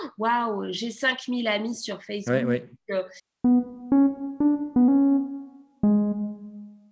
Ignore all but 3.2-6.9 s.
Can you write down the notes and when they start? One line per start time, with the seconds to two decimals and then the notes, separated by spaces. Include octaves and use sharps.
3.44 B3
3.92 C#4
4.40 D4
4.76 B3
4.88 C#4
5.83 G#3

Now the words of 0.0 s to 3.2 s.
Waouh, j'ai 5000 amis sur Facebook, euh,